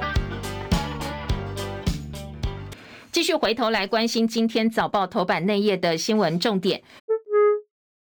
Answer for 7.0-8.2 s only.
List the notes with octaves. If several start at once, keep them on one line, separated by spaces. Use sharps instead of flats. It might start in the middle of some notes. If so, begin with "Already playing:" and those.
A4
G#4